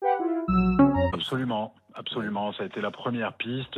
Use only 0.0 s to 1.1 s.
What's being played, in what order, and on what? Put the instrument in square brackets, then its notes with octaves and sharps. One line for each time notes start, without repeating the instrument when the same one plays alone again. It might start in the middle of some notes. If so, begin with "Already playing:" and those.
[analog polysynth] G4 B4 F#5
E4 F4
A#1 F#3 E6
[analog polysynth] C#3 C4 [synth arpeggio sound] C#4
[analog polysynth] F2 A#5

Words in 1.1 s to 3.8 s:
Absolument, absolument. Ça a été la première piste.